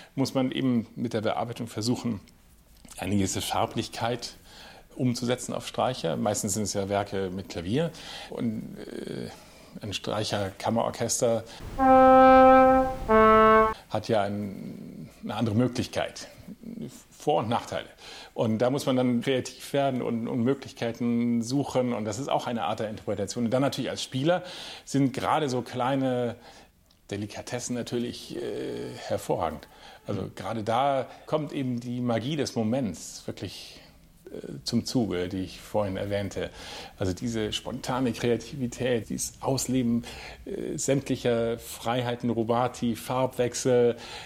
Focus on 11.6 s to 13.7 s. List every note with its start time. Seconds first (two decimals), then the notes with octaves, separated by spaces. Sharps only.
11.80 C4
13.10 A3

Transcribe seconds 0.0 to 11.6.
muss man eben mit der Bearbeitung versuchen, eine gewisse Farblichkeit umzusetzen auf Streicher. Meistens sind es ja Werke mit Klavier. Und äh, ein Streicherkammerorchester